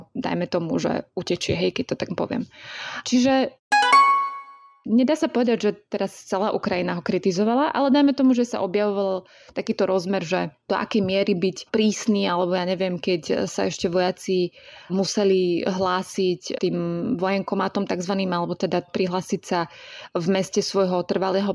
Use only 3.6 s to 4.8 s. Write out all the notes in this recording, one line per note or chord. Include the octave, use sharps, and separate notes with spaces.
G#5
B4
C#6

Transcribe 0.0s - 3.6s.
dajme tomu, že utečie, hej, keď to tak poviem. Čiže